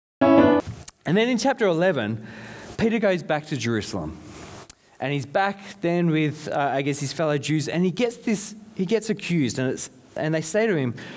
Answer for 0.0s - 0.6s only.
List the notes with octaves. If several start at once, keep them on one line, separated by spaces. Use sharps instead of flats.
C#4 E4
B3 D4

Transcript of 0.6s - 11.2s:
And then in chapter 11, Peter goes back to Jerusalem. And he's back then with, uh, I guess, his fellow Jews, and he gets this, he gets accused, and, it's, and they say to him,